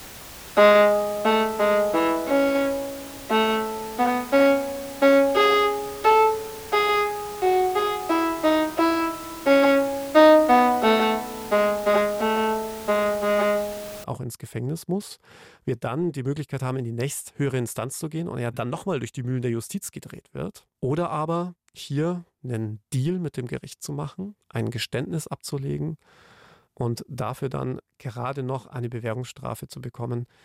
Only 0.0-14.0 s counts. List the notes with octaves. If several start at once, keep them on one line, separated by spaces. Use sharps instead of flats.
G#3
A3
G#3
E3
C#4
A3
B3
C#4
C#4
G#4
A4
G#4
F#4
G#4
E4
D#4
E4
C#4
D#4
B3
A3
G#3
G#3
A3
G#3
G#3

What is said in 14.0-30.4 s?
auch ins Gefängnis muss. Wir dann die Möglichkeit haben, in die nächsthöhere Instanz zu gehen und er dann nochmal durch die Mühlen der Justiz gedreht wird. Oder aber hier einen Deal mit dem Gericht zu machen, ein Geständnis abzulegen und dafür dann gerade noch eine Bewährungsstrafe zu bekommen,